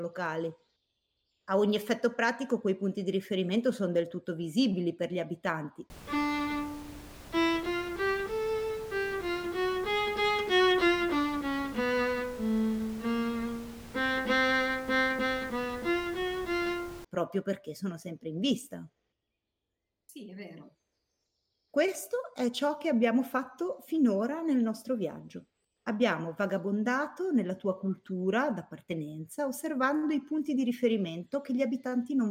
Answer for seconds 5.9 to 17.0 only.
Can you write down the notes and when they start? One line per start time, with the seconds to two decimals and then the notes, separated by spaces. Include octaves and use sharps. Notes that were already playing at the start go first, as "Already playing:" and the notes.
6.08 D4
7.33 E4
7.65 F4
7.97 G4
8.28 A4
8.91 G4
9.22 F4
9.54 F#4
9.85 G#4
10.17 G#4
10.49 F#4
10.80 F4
11.11 D4
11.43 C#4
11.74 B3
12.37 A3
13.00 A#3
13.95 C4
14.27 C4
14.89 C4
15.20 C4
15.52 B3
15.84 F4
16.15 F#4
16.46 F4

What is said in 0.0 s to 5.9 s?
locali. A ogni effetto pratico quei punti di riferimento sono del tutto visibili per gli abitanti,